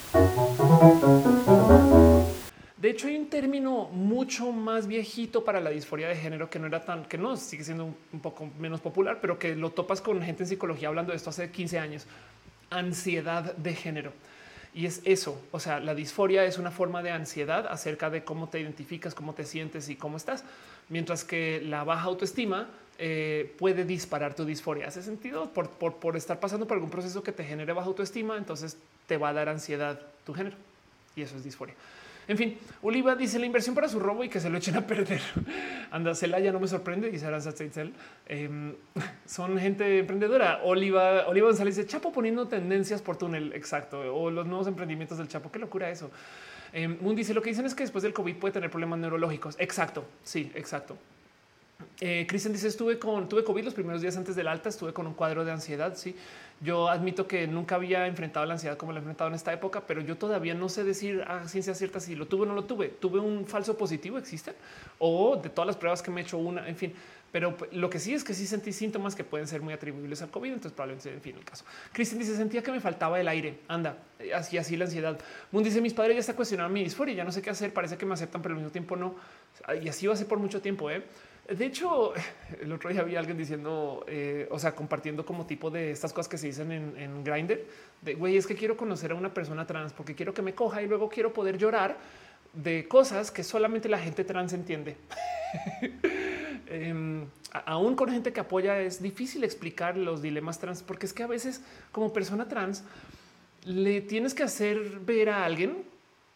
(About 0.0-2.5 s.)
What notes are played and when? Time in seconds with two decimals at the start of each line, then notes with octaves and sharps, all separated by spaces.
0.14 F#2 F#4
0.36 B2
0.59 C#3 F#4
0.69 E3
0.80 E3 E4
1.02 C#3 C#4
1.25 B3
1.46 B2 G3
1.58 A3
1.69 E2 C#4
1.80 C#4
1.91 E2 E4
2.13 F#4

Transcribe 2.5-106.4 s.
De hecho, hay un término mucho más viejito para la disforia de género que no era tan, que no sigue siendo un, poco menos popular, pero que lo topas con gente en psicología hablando de esto hace 15 años. Ansiedad de género. Y es eso, o sea, la disforia es una forma de ansiedad acerca de cómo te identificas, cómo te sientes y cómo estás, mientras que la baja autoestima eh, puede disparar tu disforia. ¿Hace sentido? Por, por, por estar pasando por algún proceso que te genere baja autoestima, entonces te va a dar ansiedad tu género. Y eso es disforia. En fin, Oliva dice la inversión para su robo y que se lo echen a perder. Anda, ya no me sorprende, dice Aranza eh, son gente emprendedora. Oliva, Oliva González dice Chapo poniendo tendencias por túnel. Exacto. O los nuevos emprendimientos del Chapo. Qué locura eso. Eh, Moon dice lo que dicen es que después del COVID puede tener problemas neurológicos. Exacto. Sí, exacto. Eh, dice estuve con tuve COVID los primeros días antes del alta, estuve con un cuadro de ansiedad. Sí, yo admito que nunca había enfrentado la ansiedad como la he enfrentado en esta época, pero yo todavía no sé decir a ciencia cierta si lo tuve o no lo tuve. Tuve un falso positivo, existe o de todas las pruebas que me he hecho una, en fin. Pero lo que sí es que sí sentí síntomas que pueden ser muy atribuibles al COVID. Entonces, probablemente, en fin, el caso. Cristian dice: Sentía que me faltaba el aire. Anda, así, así la ansiedad. Moon dice: Mis padres ya está cuestionando mi disforia. Ya no sé qué hacer. Parece que me aceptan, pero al mismo tiempo no. Y así va a ser por mucho tiempo. ¿eh? De hecho, el otro día había alguien diciendo, eh, o sea, compartiendo como tipo de estas cosas que se dicen en, en Grindr, de güey, es que quiero conocer a una persona trans porque quiero que me coja y luego quiero poder llorar de cosas que solamente la gente trans entiende. em, aún con gente que apoya, es difícil explicar los dilemas trans, porque es que a veces como persona trans le tienes que hacer ver a alguien